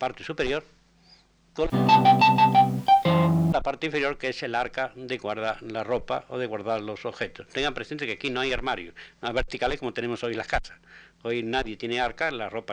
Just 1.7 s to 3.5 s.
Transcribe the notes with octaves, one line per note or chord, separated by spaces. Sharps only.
C3 G3 B3
A5
G5
A5
A5
G5
G5
F#2 E3 C5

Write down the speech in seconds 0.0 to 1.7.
parte superior, con